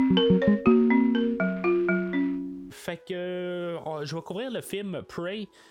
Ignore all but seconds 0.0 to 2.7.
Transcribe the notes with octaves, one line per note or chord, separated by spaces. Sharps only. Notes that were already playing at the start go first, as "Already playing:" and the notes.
Already playing: C4
F#3
A#4
F#3
C#5
G#3
A#3 F#4
C4
A#4
F#3
F4
F#3
C#4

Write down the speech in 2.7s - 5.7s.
fait que je vais couvrir le film Prey.